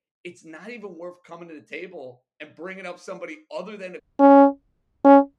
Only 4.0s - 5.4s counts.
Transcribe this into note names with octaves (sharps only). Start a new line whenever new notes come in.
C#4
C#4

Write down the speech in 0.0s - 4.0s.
it's not even worth coming to the table and bringing up somebody other than the